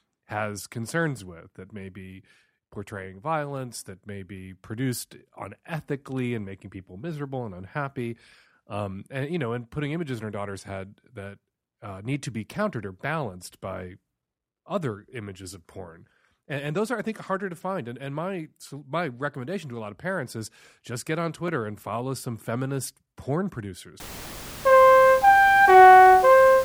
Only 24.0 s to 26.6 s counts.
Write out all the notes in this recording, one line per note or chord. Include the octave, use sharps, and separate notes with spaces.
C5
G5
F#4
C5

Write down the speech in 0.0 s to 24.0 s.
has concerns with, that may be portraying violence, that may be produced unethically and making people miserable and unhappy um, and you know, and putting images in her daughter's head that uh, need to be countered or balanced by other images of porn. And, and those are, I think, harder to find. And, and my my recommendation to a lot of parents is just get on Twitter and follow some feminist porn producers.